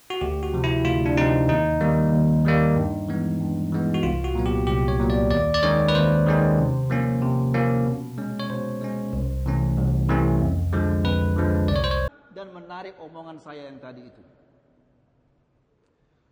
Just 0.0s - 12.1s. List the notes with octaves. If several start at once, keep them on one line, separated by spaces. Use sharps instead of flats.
F#4
D2 G4
F#4
C3 F3
E4
D2 F4
D4
C3 F3 D#4
D#2 D#4
D#3 G3 A#3
D#2
D#3 G3 A#3
G2
E3 G#3 B3
G2
E3 G#3 B3
F#4
C2 F4
F#4
A#2 F#3 B3
G4
C2 G4
C#5
A#2 F#3 B3
D5
D#2 D5
D5
D#3 G#3 C#4 C#5
B4
D#2 C5
D#3 G#3 C#4
C3
F3 A#3 C#4
C3
F3 A#3 C#4
B2
G#3 C#4
C#5
B2 C5
G#3 C#4
C2
C3 E3 A3 C#4
C2
C3 E3 A3 C#4
F2
D3 F3 G#3
F2 B4
D3 F3 G#3
C2 D5
C#5
C5
C#5